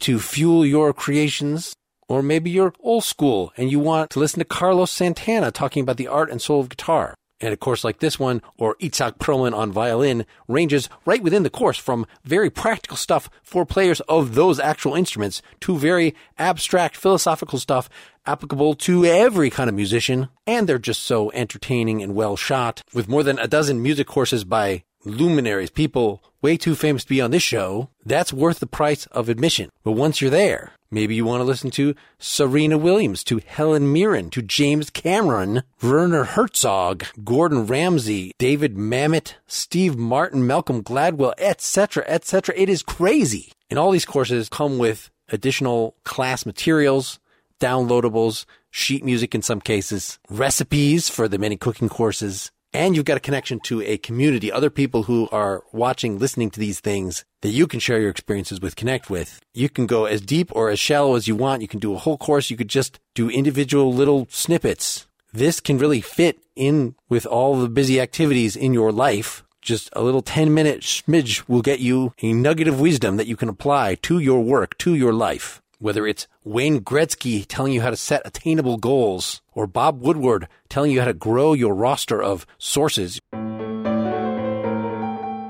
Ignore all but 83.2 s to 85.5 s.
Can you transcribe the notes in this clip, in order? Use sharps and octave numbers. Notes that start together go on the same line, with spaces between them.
A2
A3
A2 D5
F#4
A3
C5
A2
C5
A2 A#4
A#4
A3
G5
A3
G5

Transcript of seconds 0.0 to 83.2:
to fuel your creations. Or maybe you're old school and you want to listen to Carlos Santana talking about the art and soul of guitar. And a course like this one, or Itzhak Perlman on violin, ranges right within the course from very practical stuff for players of those actual instruments to very abstract philosophical stuff applicable to every kind of musician. And they're just so entertaining and well shot with more than a dozen music courses by luminaries, people way too famous to be on this show, that's worth the price of admission. But once you're there, maybe you want to listen to Serena Williams, to Helen Mirren, to James Cameron, Werner Herzog, Gordon Ramsay, David Mamet, Steve Martin, Malcolm Gladwell, etc., etc. It is crazy. And all these courses come with additional class materials, downloadables, sheet music in some cases, recipes for the many cooking courses, and you've got a connection to a community, other people who are watching, listening to these things that you can share your experiences with, connect with. You can go as deep or as shallow as you want. You can do a whole course. You could just do individual little snippets. This can really fit in with all the busy activities in your life. Just a little 10 minute smidge will get you a nugget of wisdom that you can apply to your work, to your life. Whether it's Wayne Gretzky telling you how to set attainable goals or Bob Woodward telling you how to grow your roster of sources,